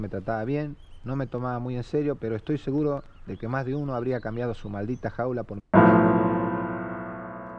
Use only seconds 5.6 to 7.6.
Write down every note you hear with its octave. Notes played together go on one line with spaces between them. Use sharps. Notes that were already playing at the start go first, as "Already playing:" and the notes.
B1 A2 F3